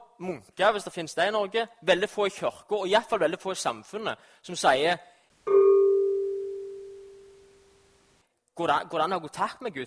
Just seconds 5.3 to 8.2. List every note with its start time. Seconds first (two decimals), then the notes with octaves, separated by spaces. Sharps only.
5.47 G4 A4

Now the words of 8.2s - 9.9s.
går det, an å ha kontakt med Gud?